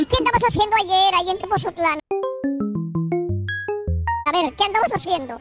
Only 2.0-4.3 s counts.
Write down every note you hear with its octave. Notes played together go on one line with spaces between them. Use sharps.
G4
C5
C#4
G#3
E3
E3
F4
G2
G#6
G#4
E2
A#5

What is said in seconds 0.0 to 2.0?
¿Qué andabas haciendo ayer ahí en Tepozotlán?